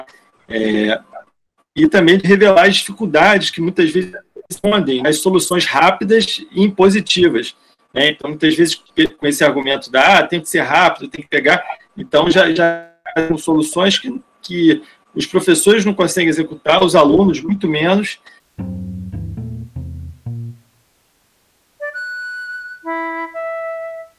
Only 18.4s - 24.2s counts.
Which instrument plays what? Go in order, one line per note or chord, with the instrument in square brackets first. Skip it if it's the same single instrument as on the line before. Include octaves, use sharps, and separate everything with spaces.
[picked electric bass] E2 G2 F#3 C4
D2 G2 E3
E2 A#2 A3
E2 C3
A#2
[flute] D5
F#6
E4
E5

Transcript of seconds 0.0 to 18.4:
é, e também revelar as dificuldades que muitas vezes respondem as soluções rápidas e impositivas. Né? Então, muitas vezes, com esse argumento da ah, tem que ser rápido, tem que pegar, então já, já são soluções que, que os professores não conseguem executar, os alunos muito menos,